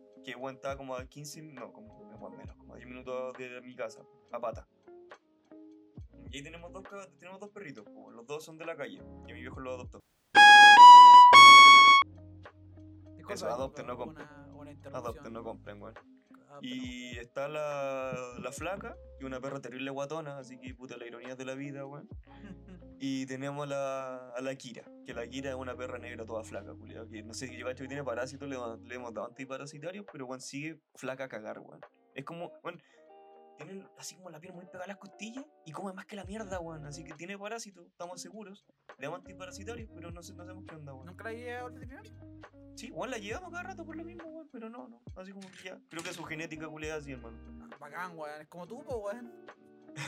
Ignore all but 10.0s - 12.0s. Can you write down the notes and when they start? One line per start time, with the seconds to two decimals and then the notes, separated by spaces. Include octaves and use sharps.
10.36 G#5
10.79 B5
11.34 C#6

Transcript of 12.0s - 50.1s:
Disculpa, eso, adopten, no disculpa, Una, una. Adopten, no compren, weón. Adopten, Y está la, la flaca, y una perra terrible guatona, así que puta la ironía de la vida, weón. Y tenemos a la, a la Kira, que la Kira es una perra negra toda flaca, culiao, que no sé si yo cacho que tiene parásitos, le, le hemos dado antiparasitarios, pero weón sigue flaca a cagar, weón. Es como, weón, tiene así como la piel muy pegada a las costillas y come más que la mierda, weón. Así que tiene parásitos, estamos seguros. Le damos antiparasitarios, pero no, sé, no sabemos qué onda, weón. ¿Nunca la al veterinario? Sí, weón, la llevamos cada rato por lo mismo, weón, pero no, no. Así como que ya. Creo que su genética culiada así, hermano. Bacán, weón. Es como tú, po, weón.